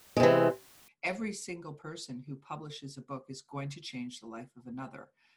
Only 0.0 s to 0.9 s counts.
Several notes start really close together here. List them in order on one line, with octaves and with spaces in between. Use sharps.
G#3 C3 E3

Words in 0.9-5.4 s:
every single person who publishes a book is going to change the life of another.